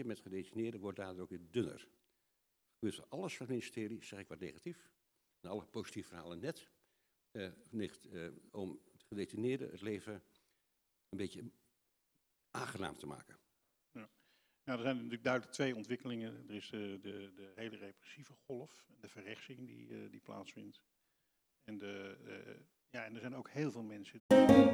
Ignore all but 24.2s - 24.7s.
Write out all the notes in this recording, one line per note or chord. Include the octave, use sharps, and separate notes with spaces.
C4 D#4
A#3 C#4